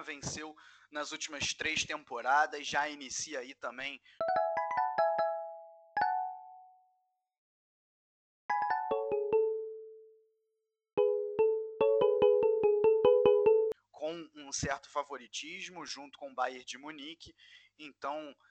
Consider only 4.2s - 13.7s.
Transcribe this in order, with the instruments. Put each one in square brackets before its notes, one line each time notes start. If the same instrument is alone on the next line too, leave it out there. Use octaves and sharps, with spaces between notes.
[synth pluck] E5
F#5
E5 G#5
G#5 B5
B5
F#5 A5
E5 G#5
E5 G#5
G#5
F#5 A5
G#5 B5
G#5
F#5 A5
A4 C#5
G#4
A4
G#4 B4
A4
A4 C#5
G#4 B4
G#4 B4
A4
G#4
A4
G#4 B4
G#4 B4
A4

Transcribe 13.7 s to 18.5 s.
com um certo favoritismo, junto com o Bayern de Munique. Então,